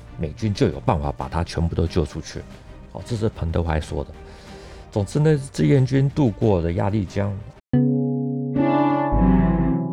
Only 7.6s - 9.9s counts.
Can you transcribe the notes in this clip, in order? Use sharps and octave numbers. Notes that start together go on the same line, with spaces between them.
C#3 B3
C#4 D4 E4
G#1 C3 E3 F#3